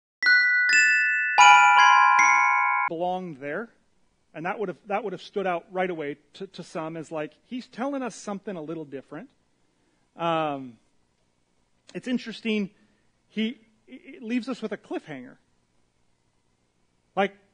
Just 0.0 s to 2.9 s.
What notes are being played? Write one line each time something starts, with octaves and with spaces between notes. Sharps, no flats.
F#6 B6
A6 E7
G#5 B5 F6 D7 D#7 F#7
B5 C6 G#6 C7
C7 C#7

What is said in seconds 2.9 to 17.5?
belonged there. And that would have, that would have stood out right away to, to some as like, he's telling us something a little different. Um, it's interesting. He, it leaves us with a cliffhanger. Like,